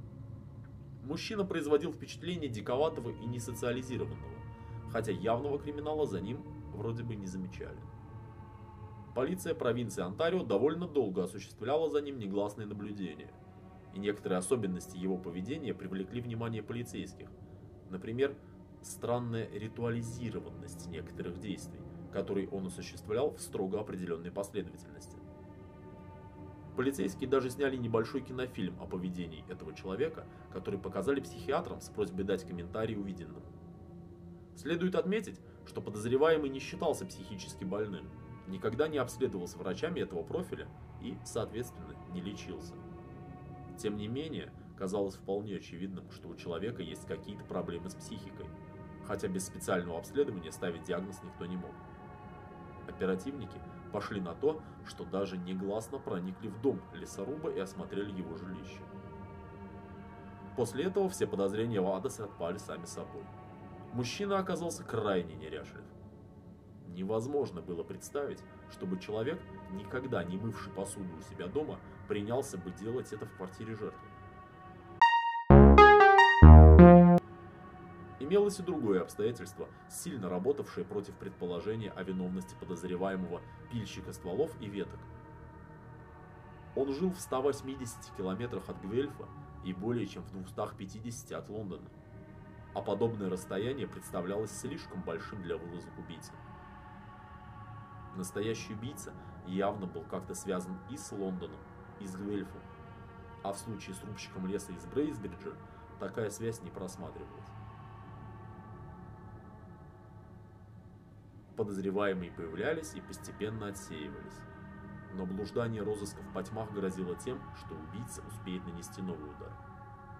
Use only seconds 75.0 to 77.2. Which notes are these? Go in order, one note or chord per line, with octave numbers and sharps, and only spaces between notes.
A#5
C#2
G#4
G4
A#5
D#2
F3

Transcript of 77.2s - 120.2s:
Имелось и другое обстоятельство, сильно работавшее против предположения о виновности подозреваемого пильщика стволов и веток. Он жил в 180 километрах от Гвельфа и более чем в 250 от Лондона. А подобное расстояние представлялось слишком большим для вылазок убийцы. Настоящий убийца явно был как-то связан и с Лондоном, и с Гвельфом. А в случае с рубщиком леса из Брейсбриджа такая связь не просматривалась. Подозреваемые появлялись и постепенно отсеивались. Но блуждание розысков по тьмах грозило тем, что убийца успеет нанести новый удар.